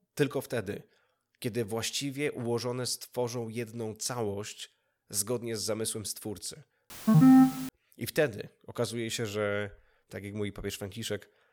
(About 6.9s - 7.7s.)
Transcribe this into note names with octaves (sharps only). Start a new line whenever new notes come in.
A3
D#3
C4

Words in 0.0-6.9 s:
tylko wtedy, kiedy właściwie ułożone stworzą jedną całość zgodnie z zamysłem Stwórcy–